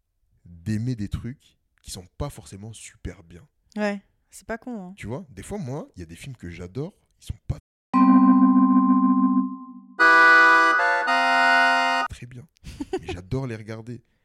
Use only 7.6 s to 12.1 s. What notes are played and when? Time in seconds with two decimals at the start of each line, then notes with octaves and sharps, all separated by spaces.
7.94 G3 B3 C4 C6
10.00 E4 G4 B4 B5 D#6 F#6
10.79 B4 C#5 F5 A5
11.07 C4 F5 A#5 D#6 F#6